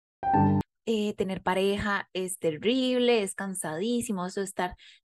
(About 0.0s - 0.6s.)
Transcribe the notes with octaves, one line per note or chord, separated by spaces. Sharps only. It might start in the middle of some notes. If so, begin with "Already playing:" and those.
G5
G2 D3 G3 A5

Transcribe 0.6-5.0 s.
eh, tener pareja es terrible, es cansadísimo, eso de estar